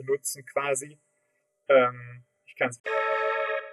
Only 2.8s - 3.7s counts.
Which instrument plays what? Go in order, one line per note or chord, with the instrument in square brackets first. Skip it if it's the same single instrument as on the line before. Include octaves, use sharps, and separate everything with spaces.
[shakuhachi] A4 [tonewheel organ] C#5 D#5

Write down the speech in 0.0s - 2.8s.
nutzen quasi. Ähm, ich kann es